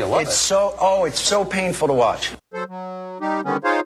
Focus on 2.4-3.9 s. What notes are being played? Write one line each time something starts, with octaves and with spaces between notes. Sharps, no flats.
F#3 A4 C5
F#3
G3 D#4 G4
D3 D#3 G3 B3 C#4
D#4 F4 G#4 C5 C#5 F5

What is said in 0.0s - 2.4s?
love it's it. so, oh, it's so painful to watch.